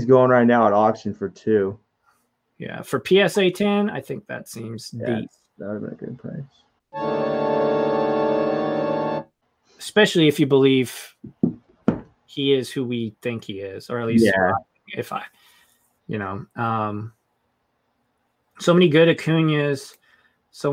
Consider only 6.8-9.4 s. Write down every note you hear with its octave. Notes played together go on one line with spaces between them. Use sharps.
D#2 A2 D3 D#3 C#5 A5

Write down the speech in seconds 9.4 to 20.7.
especially if you believe he is who we think he is, or at least Yeah. if I, you know, um, so many good Acuna's, so